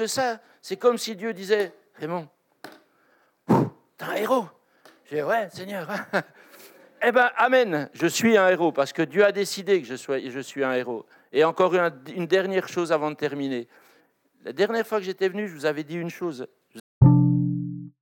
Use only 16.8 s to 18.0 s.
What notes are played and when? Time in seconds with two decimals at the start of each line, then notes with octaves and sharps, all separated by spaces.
17.02 C3 F3 D4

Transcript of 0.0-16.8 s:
de ça, c'est comme si Dieu disait, Raymond, t'es un héros. Je dis, ouais, Seigneur. eh bien, Amen, je suis un héros parce que Dieu a décidé que je, sois, je suis un héros. Et encore une dernière chose avant de terminer. La dernière fois que j'étais venu, je vous avais dit une chose. Je